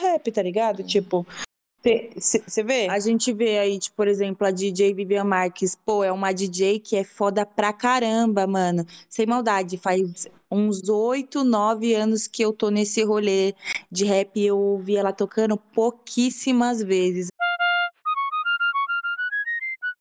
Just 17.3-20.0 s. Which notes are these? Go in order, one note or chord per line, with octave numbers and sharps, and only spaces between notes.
F5
F5
D#6
C#6
D#6
F6
F6
C#6
F6
F6
F#6
G#6
A#6
C7
F#6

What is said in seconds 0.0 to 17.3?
rap, tá ligado? Tipo, você vê? A gente vê aí, tipo, por exemplo, a DJ Vivian Marques, pô, é uma DJ que é foda pra caramba, mano. Sem maldade, faz uns oito, nove anos que eu tô nesse rolê de rap e eu ouvi ela tocando pouquíssimas vezes.